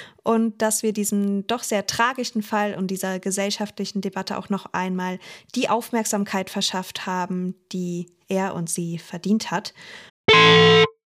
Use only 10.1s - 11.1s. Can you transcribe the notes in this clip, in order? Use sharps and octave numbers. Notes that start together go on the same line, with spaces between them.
A4 C6